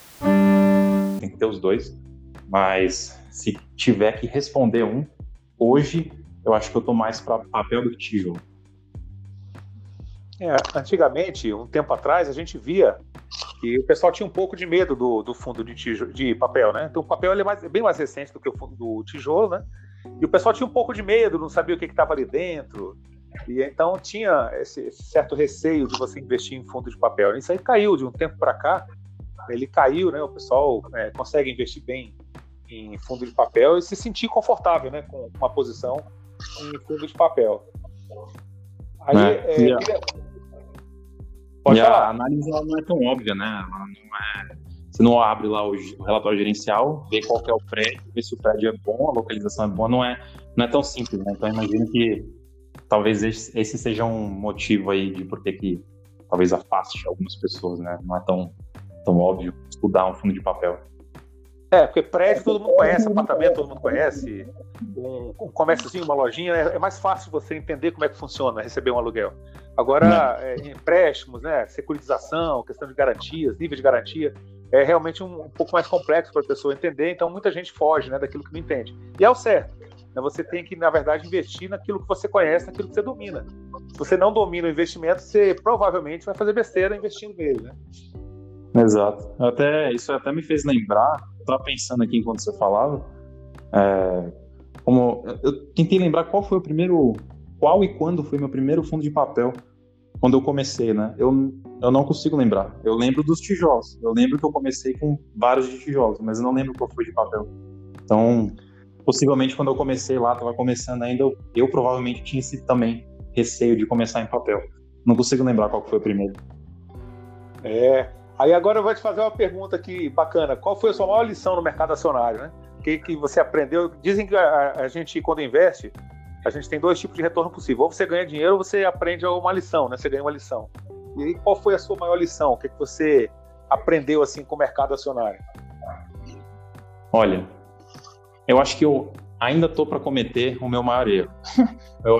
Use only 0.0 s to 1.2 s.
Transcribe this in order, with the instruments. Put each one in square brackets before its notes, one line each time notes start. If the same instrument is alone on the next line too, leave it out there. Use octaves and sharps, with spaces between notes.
[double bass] G3 D4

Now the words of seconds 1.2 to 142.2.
tem que ter os dois. Mas se tiver que responder um, hoje eu acho que eu tô mais para papel do que tijolo. É, antigamente, um tempo atrás, a gente via que o pessoal tinha um pouco de medo do, do fundo de, tijolo, de papel, né? Então o papel é, mais, é bem mais recente do que o fundo do tijolo, né? E o pessoal tinha um pouco de medo, não sabia o que estava ali dentro. E então tinha esse, esse certo receio de você investir em fundo de papel. Isso aí caiu de um tempo para cá. Ele caiu, né? O pessoal é, consegue investir bem em fundo de papel e se sentir confortável, né? Com uma posição em fundo de papel. Aí, é, é, queria... Pode e falar. a análise não é tão óbvia, né? Ela não é... Você não abre lá o, relatório gerencial, vê qual é o prédio, vê se o prédio é bom, a localização é boa, não é, não é tão simples, né? Então imagino que talvez esse, esse seja um motivo aí de por que que talvez afaste algumas pessoas, né? Não é tão, tão óbvio estudar um fundo de papel. É, porque prédio todo mundo conhece, apartamento todo mundo conhece, um, um comérciozinho, uma lojinha, é, é, mais fácil você entender como é que funciona receber um aluguel. Agora, é, empréstimos, né, securitização, questão de garantias, nível de garantia, é realmente um, um pouco mais complexo para a pessoa entender, então muita gente foge né, daquilo que não entende. E é o certo. Né, você tem que, na verdade, investir naquilo que você conhece, naquilo que você domina. Se você não domina o investimento, você provavelmente vai fazer besteira investindo nele, né? Exato. Até, isso até me fez lembrar, estava pensando aqui enquanto você falava, é, como eu tentei lembrar qual foi o primeiro, qual e quando foi meu primeiro fundo de papel, quando eu comecei, né? Eu, eu não consigo lembrar. Eu lembro dos tijolos. Eu lembro que eu comecei com vários de tijolos, mas eu não lembro qual foi de papel. Então, possivelmente quando eu comecei lá, estava começando ainda, eu, eu, provavelmente tinha esse também receio de começar em papel. Não consigo lembrar qual foi o primeiro. É, Aí agora eu vou te fazer uma pergunta aqui bacana. Qual foi a sua maior lição no mercado acionário, né? O que, que você aprendeu? Dizem que a, a, gente, quando investe, a gente tem dois tipos de retorno possível. Ou você ganha dinheiro ou você aprende uma lição, né? Você ganha uma lição. E aí, qual foi a sua maior lição? O que, que você aprendeu assim com o mercado acionário? Olha, eu acho que eu ainda estou para cometer o meu maior erro. eu